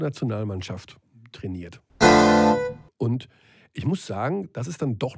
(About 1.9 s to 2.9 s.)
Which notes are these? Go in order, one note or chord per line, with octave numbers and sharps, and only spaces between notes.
F2 D3 F3 A3 B4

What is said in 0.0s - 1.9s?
Nationalmannschaft trainiert.